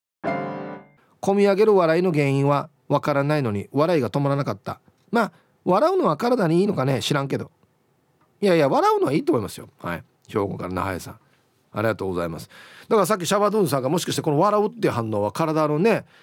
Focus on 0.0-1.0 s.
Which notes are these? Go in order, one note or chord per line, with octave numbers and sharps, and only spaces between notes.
A1 D3 G3 C4 F5 C7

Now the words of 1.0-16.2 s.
込み上げる笑いの原因はわからないのに笑いが止まらなかった。まあ笑うのは体にいいのかね？知らんけど。いやいや笑うのはいいと思いますよ。はい。兵庫から那覇屋さん。ありがとうございます。だからさっきシャバドゥンさんがもしかしてこの笑うっていう反応は体のね